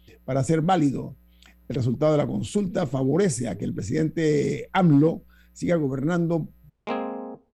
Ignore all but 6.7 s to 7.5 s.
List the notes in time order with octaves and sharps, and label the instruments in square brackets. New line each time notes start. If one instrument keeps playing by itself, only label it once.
[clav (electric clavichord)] G#3 A#3 C4 G#4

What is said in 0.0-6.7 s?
para ser válido. El resultado de la consulta favorece a que el presidente AMLO siga gobernando